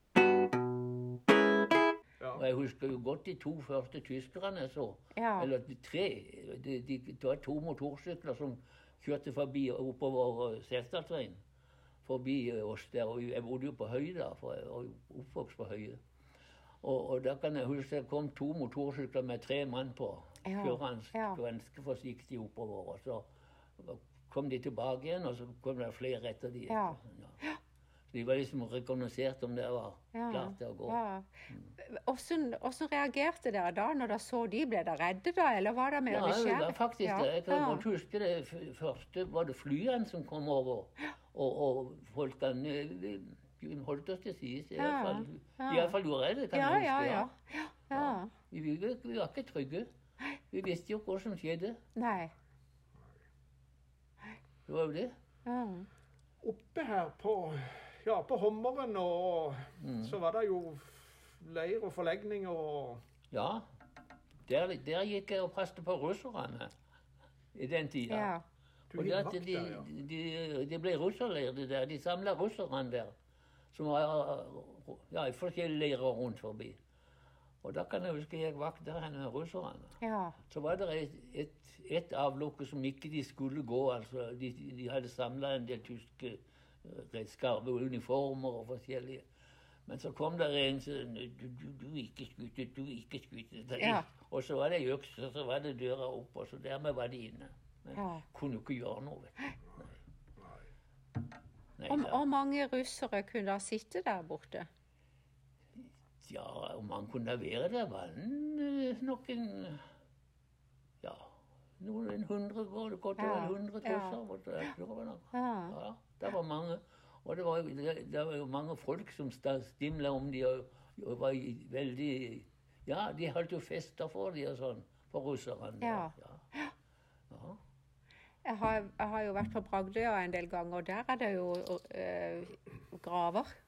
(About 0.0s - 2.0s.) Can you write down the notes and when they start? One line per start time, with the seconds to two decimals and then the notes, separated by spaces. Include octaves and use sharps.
0.16 G2 B3 F#4
0.53 B2
1.28 G#3 C#4 E4 G#4 A#4 B4
1.71 E4 G#4